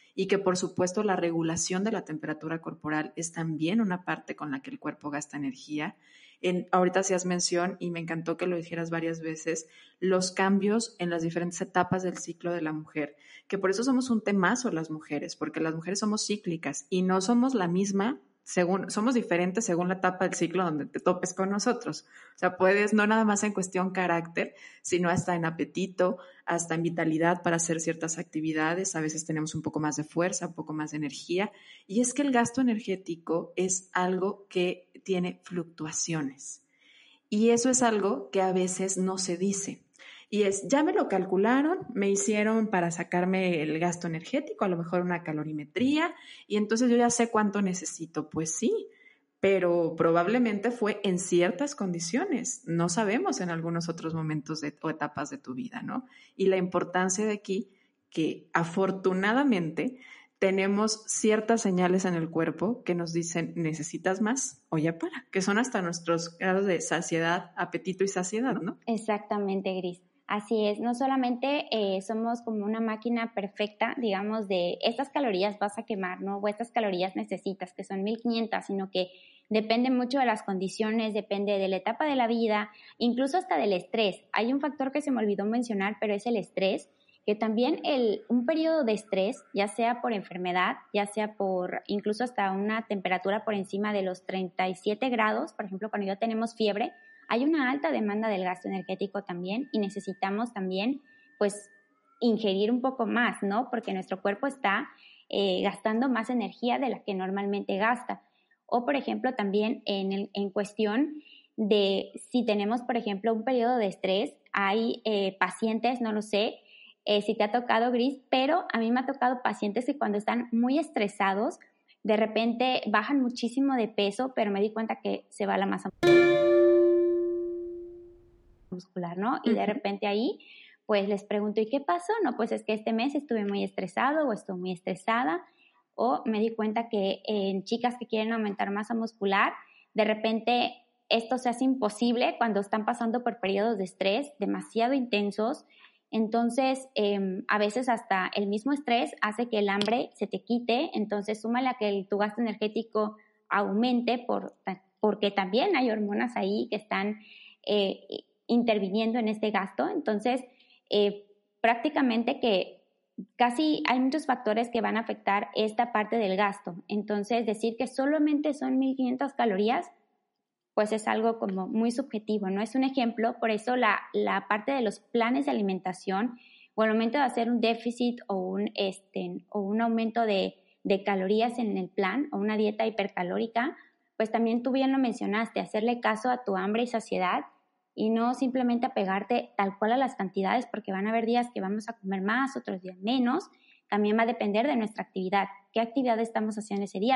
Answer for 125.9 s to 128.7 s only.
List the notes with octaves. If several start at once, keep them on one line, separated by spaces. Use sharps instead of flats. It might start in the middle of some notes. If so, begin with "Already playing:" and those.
F4 D5